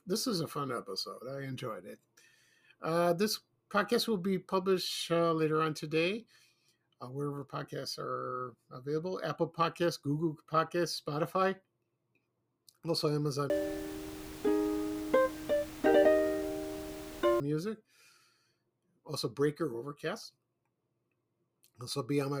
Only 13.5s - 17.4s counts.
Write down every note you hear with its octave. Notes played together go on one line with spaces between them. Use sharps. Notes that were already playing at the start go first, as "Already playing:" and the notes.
Already playing: D#4 G4 D5
D#4 G#4
C5
D5
D#4 G4 A#4 D#5
D5
D#5
F4 D5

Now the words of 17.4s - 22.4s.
Music, also Breaker, Overcast. Also be on my